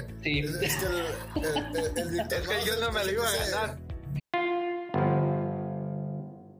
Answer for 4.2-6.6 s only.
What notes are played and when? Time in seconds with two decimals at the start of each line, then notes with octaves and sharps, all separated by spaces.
4.34 F4
4.94 G1 F3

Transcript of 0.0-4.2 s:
Sí. Es, que el, es que yo no me lo iba a ganar.